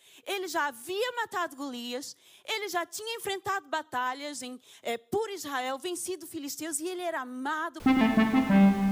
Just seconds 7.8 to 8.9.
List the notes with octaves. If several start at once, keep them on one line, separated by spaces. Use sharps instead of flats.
C4
C4
A3
A3
C4
G3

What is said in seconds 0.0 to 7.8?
ele já havia matado Golias, ele já tinha enfrentado batalhas em, é, por Israel, vencido filisteus, e ele era amado